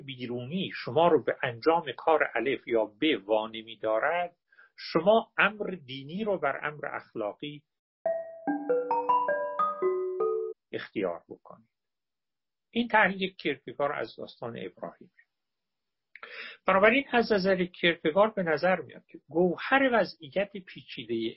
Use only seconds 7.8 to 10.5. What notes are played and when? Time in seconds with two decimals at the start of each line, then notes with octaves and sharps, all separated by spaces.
8.06 E5
8.47 D4
8.69 B4
8.91 A#5
9.09 B5
9.28 D5
9.59 D#6
9.82 F#4
10.20 A4